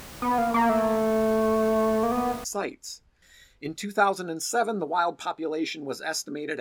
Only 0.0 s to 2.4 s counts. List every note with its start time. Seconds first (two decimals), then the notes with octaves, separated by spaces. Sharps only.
0.22 B3
0.38 A#3
0.54 A#3
0.69 A3
2.03 A#3
2.12 B3